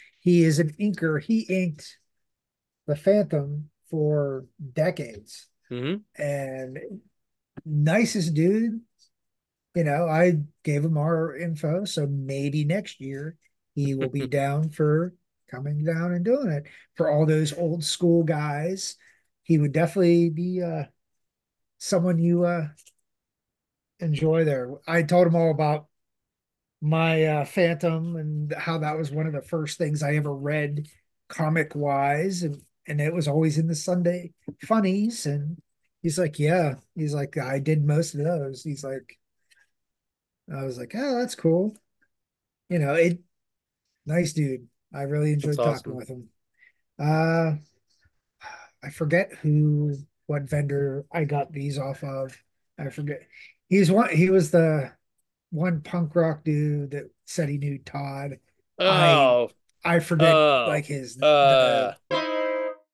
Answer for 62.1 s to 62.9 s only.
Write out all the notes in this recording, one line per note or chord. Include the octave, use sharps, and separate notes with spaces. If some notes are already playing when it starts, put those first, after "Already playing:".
D#4 E4 C5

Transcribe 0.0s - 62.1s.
He is an inker. He inked the Phantom for decades. Mm-hmm. And nicest dude. You know, I gave him our info, so maybe next year he will be down for coming down and doing it. For all those old school guys, he would definitely be uh someone you uh enjoy there. I told him all about my uh, Phantom and how that was one of the first things I ever read comic wise, and and it was always in the Sunday funnies. And he's like, yeah, he's like, I did most of those. He's like, I was like, oh, that's cool. You know, it nice dude. I really enjoyed That's talking awesome. with him. Uh, I forget who, what vendor I got these off of. I forget. He's one. He was the one punk rock dude that said he knew Todd. I Oh, I forget like oh, his uh,